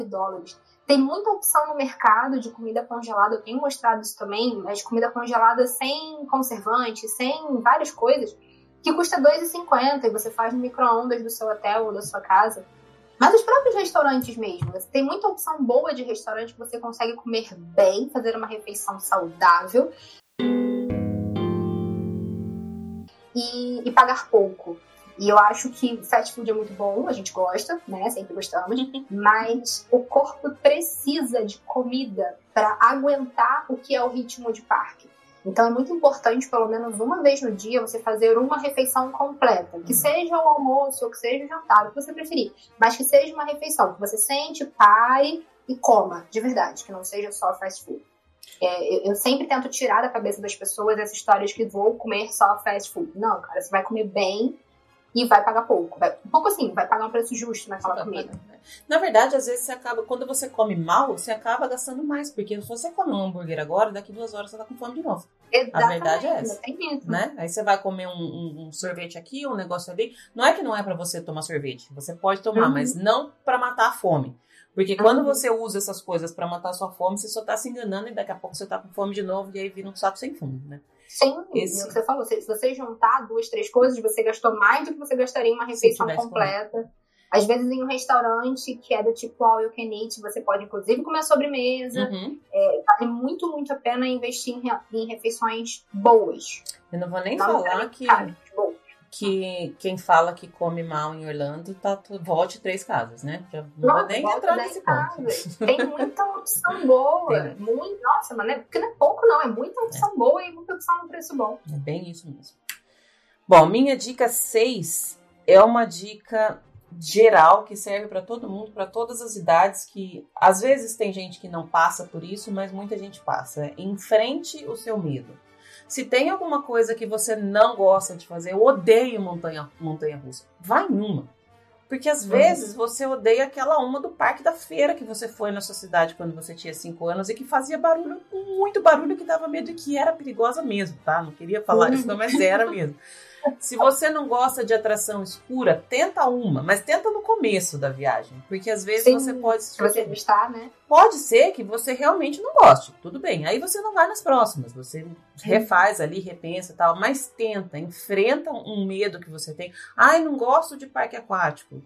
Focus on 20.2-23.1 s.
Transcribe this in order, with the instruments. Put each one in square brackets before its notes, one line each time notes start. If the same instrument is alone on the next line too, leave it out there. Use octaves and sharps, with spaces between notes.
[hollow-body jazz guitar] G#3 B3 [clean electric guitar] G4 A4 C5
[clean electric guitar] F2 [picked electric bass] G#2
[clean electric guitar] F2 A3 G4 [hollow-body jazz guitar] F3